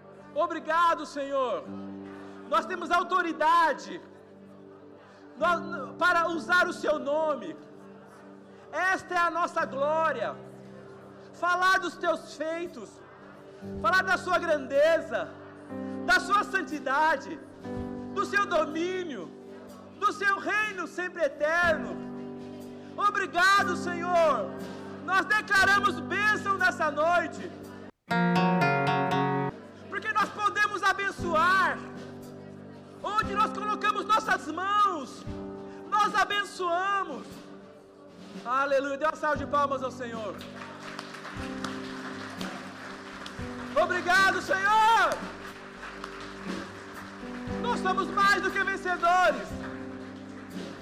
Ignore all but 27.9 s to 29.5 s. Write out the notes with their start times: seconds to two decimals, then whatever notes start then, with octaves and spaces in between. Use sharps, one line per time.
28.11 F3 A#3
28.36 F#3
28.61 C#3 F4
28.87 F#3
29.11 C#3 F#3